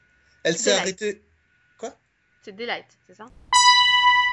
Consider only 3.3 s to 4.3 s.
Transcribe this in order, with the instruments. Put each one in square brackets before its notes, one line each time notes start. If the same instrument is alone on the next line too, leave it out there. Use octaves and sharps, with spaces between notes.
[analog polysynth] B5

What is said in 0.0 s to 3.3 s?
Elle s'est arrêtée. Quoi? C'est Daylight, c'est ça?